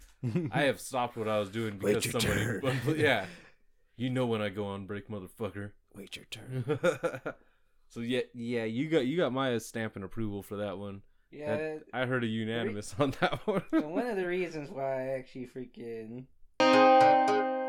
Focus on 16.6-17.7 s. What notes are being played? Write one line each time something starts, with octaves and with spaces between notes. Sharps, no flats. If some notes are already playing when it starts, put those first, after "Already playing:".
Already playing: C4 D#4
G#3
D3
G#3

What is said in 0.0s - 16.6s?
yeah. I have stopped what I was doing Wait because your somebody. turn. yeah, you know when I go on break, motherfucker. Wait your turn. so yeah, yeah, you got you got my stamp and approval for that one. Yeah, That- I heard a unanimous on that one. one of the reasons why I actually freaking